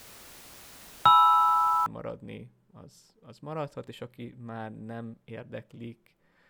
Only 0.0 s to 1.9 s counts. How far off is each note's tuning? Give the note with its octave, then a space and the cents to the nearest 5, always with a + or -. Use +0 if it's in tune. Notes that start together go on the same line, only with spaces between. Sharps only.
G#5 +20 B5 +0 E6 +0